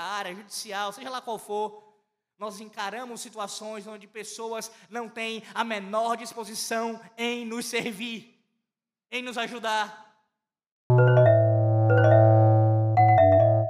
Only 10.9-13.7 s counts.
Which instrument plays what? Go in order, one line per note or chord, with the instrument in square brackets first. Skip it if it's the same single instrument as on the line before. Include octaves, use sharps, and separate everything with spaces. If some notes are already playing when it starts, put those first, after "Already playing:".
Already playing: [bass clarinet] B2
[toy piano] B4
C5
D#5
[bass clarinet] A2 [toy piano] E5
[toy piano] B4
C5
D#5
E5
[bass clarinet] A2 [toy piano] F#5
[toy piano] F#5
[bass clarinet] G2 [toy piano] E5
[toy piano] E5
[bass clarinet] A2 [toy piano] D#5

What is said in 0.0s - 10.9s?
área judicial, seja lá qual for, nós encaramos situações onde pessoas não têm a menor disposição em nos servir, em nos ajudar.